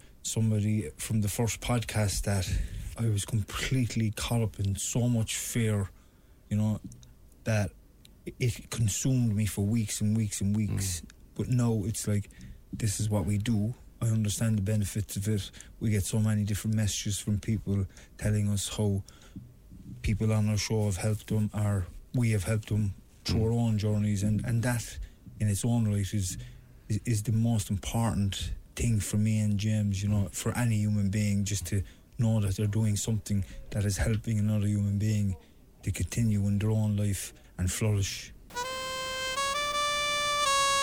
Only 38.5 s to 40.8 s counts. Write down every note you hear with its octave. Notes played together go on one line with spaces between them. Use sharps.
B4
C5
C#5
D5
D5
C#5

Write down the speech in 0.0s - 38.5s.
somebody from the first podcast that I was completely caught up in so much fear, you know, that it consumed me for weeks and weeks and weeks. Mm. But no, it's like this is what we do. I understand the benefits of it. We get so many different messages from people telling us how people on our show have helped them, or we have helped them through our own journeys, and, and that in its own right is, is is the most important thing for me and James. You know, for any human being, just to know that they're doing something that is helping another human being to continue in their own life and flourish.